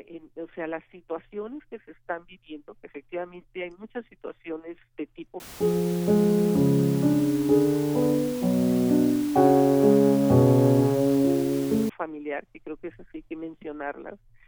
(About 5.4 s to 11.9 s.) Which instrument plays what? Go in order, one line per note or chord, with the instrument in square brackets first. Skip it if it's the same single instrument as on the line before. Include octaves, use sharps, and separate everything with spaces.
[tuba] F3 [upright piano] G#4
[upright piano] G#3
C#3
D4
[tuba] D3 [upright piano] G#4
[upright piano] B3
[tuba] B2 [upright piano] F#3
[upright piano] D4
[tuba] C#3 [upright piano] F#4
[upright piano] G#3
B2
C#4
F4
A3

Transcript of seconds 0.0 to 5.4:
o sea, las situaciones que se están viviendo, que efectivamente hay muchas situaciones de tipo